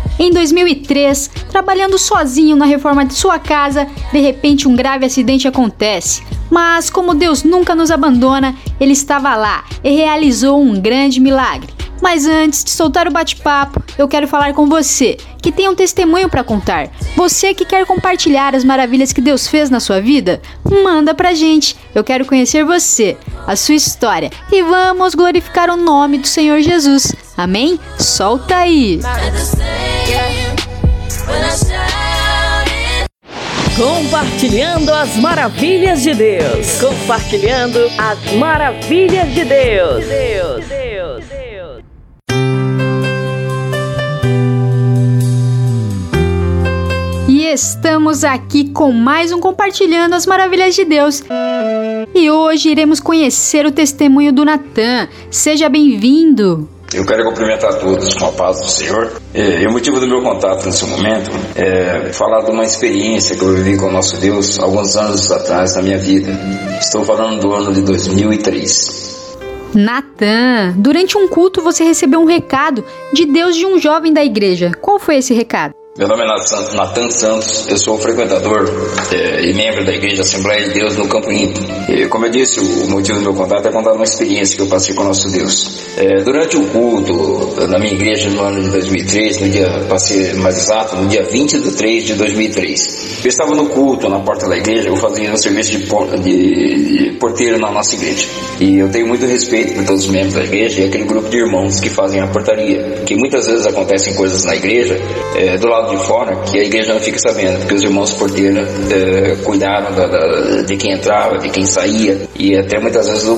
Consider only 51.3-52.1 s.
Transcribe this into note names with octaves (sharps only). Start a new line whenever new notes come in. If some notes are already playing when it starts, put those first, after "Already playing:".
Already playing: B3 E5
A3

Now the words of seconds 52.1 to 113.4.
E hoje iremos conhecer o testemunho do Natan. Seja bem-vindo. Eu quero cumprimentar todos com a paz do Senhor. É, e o motivo do meu contato nesse momento é falar de uma experiência que eu vivi com o nosso Deus alguns anos atrás na minha vida. Estou falando do ano de 2003. Natan, durante um culto você recebeu um recado de Deus de um jovem da igreja. Qual foi esse recado? Meu nome é Natan Santos, eu sou frequentador é, e membro da Igreja Assembleia de Deus no Campo Limpo. E, como eu disse, o motivo do meu contato é contar uma experiência que eu passei com o nosso Deus. É, durante o culto na minha igreja no ano de 2003, no dia, passei mais exato, no dia 20 de 3 de 2003, eu estava no culto na porta da igreja, eu fazia um serviço de, por, de, de porteiro na nossa igreja. E eu tenho muito respeito por todos os membros da igreja e aquele grupo de irmãos que fazem a portaria. Que muitas vezes acontecem coisas na igreja, é, do lado de fora que a igreja não fica sabendo, porque os irmãos porteiros eh, cuidaram da, da, de quem entrava, de quem saía e até muitas vezes do